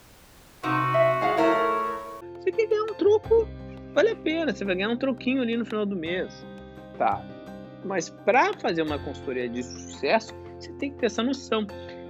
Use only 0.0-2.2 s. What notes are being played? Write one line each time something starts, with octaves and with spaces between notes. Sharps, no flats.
C3 D#4 F#4
E5
G#4 F5 F#5
A3 E4 A#4 C#5